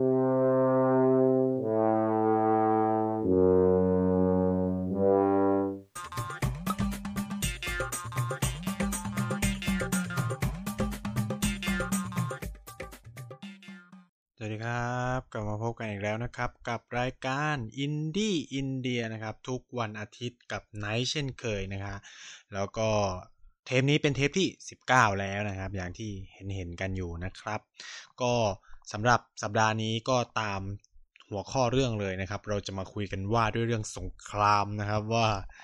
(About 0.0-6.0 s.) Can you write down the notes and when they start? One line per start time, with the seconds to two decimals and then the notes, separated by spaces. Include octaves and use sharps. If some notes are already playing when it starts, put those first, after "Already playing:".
Already playing: C3
1.58 A2
3.24 F#2
4.90 G2